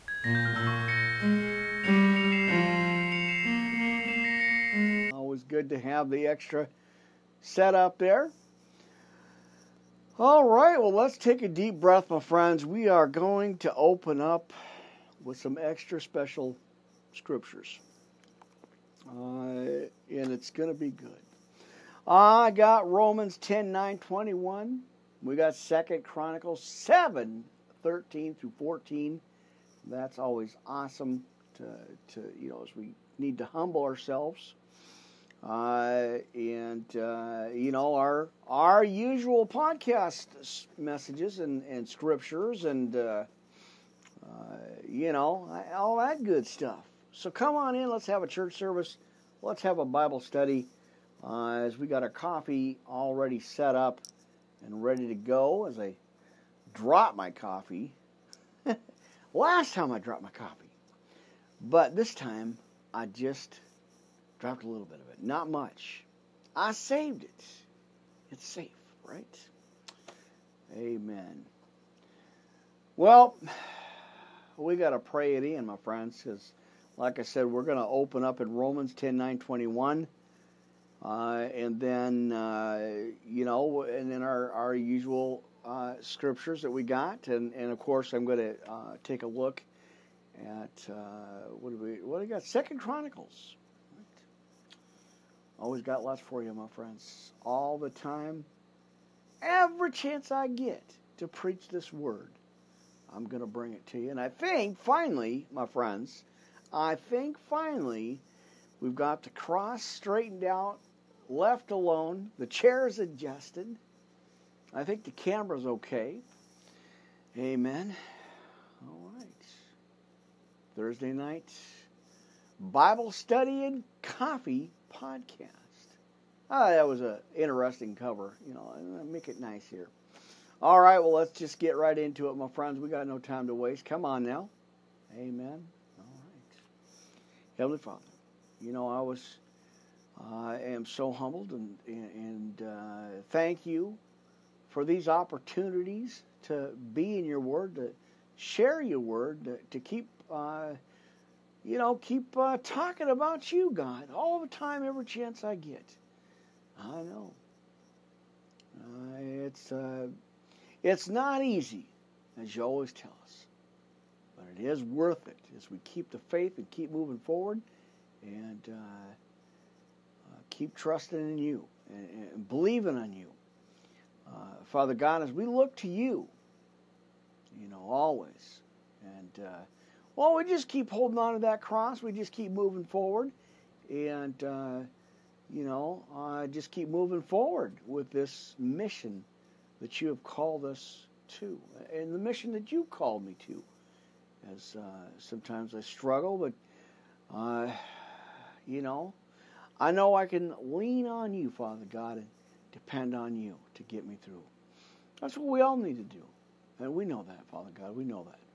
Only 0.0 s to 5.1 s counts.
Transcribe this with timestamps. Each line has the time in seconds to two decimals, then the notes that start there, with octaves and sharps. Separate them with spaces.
0.08 G#6
0.24 A#2 A#6
0.35 G6
0.45 F6
0.56 A#2 E6
0.67 C#6
0.88 A#6 C#7
1.21 G#3
1.84 G3 C#7 F7
2.16 C#7 F7
2.32 C7 E7
2.48 F3 A#6 C#7
3.12 C#7 F7
3.28 C7 E7
3.44 A#3
3.76 A#3
4.08 A#3 C7 E7
4.24 A#6 C#7
4.40 A#6 C#7
4.72 G#3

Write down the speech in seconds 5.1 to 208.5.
always good to have the extra setup there. All right well let's take a deep breath my friends. We are going to open up with some extra special scriptures. Uh, and it's going to be good. I got romans 10 9 21 we got second chronicles 7 13 through 14. That's always awesome to, to you know, as we need to humble ourselves. Uh, and uh, you know our our usual podcast messages and, and scriptures and uh, uh you know all that good stuff. So come on in, let's have a church service, let's have a Bible study. Uh, as we got our coffee already set up and ready to go, as I drop my coffee. Last time I dropped my coffee. But this time I just dropped a little bit of it. Not much. I saved it. It's safe, right? Amen. Well, we got to pray it in, my friends, because, like I said, we're going to open up in Romans 10 9 21. Uh, and then, uh, you know, and then our, our usual uh, scriptures that we got, and, and of course I'm going to uh, take a look at uh, what do we what do we got? Second Chronicles. Always got lots for you, my friends, all the time. Every chance I get to preach this word, I'm going to bring it to you. And I think finally, my friends, I think finally we've got the cross straightened out, left alone, the chairs adjusted I think the camera's okay. Amen. All right. Thursday night Bible study and coffee podcast. Ah, that was an interesting cover. You know, make it nice here. All right, well, let's just get right into it, my friends. We got no time to waste. Come on now. Amen. All right. Heavenly Father, you know, I was, I am so humbled and, and uh, thank you for these opportunities to be in your word, to share your word, to, to keep, uh, you know, keep uh, talking about you, God, all the time, every chance I get. I know. Uh, it's uh, it's not easy, as you always tell us, but it is worth it as we keep the faith and keep moving forward, and uh, uh, keep trusting in you and, and believing on you. Uh, Father God, as we look to you, you know, always, and uh, well, we just keep holding on to that cross. We just keep moving forward, and uh, you know, uh, just keep moving forward with this mission that you have called us to, and the mission that you called me to. As uh, sometimes I struggle, but uh, you know, I know I can lean on you, Father God, and depend on you to get me through. That's what we all need to do, and we know that, Father God. We know that.